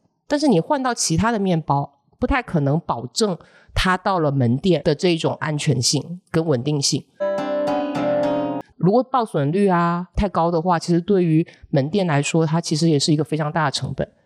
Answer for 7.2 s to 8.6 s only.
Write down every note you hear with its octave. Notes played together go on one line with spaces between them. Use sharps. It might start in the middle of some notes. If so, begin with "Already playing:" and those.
Already playing: G3 E4
C4 D4
B3 C#4
C3 F3 G#3 C4 D4
C#4 D#4